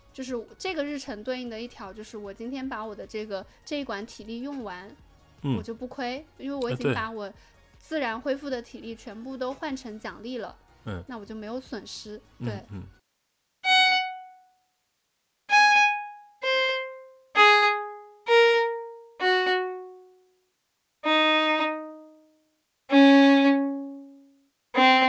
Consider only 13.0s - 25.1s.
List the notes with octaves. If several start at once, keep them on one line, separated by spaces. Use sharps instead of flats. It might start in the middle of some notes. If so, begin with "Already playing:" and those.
F#5
G#5
C5
G#4
A#4
F#4
D#4
C#4
C4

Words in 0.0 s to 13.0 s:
就是这个日程对应的一条就是我今天把我的这个这一管体力用完，我就不亏，因为我已经把我自然恢复的体力全部都换成奖励了。嗯，那我就没有损失，对，嗯，